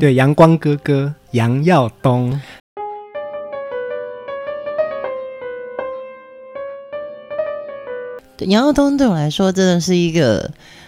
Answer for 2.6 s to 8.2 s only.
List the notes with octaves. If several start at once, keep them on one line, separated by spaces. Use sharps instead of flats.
G#4
D5
D5
C#5
B4
D5
C#5
D5
D5
D#5
C#5
C5
B4
C5
C#5
D5
D5
D#5
D5
C#5
B4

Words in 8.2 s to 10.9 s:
杨耀东对我来说，真的是一个